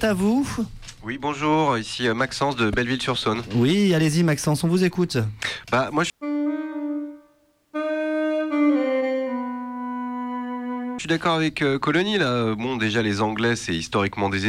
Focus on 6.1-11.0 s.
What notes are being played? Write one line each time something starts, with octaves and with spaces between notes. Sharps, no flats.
D4
D#4
D4
D#4
D4
C#4
C4
C4
B3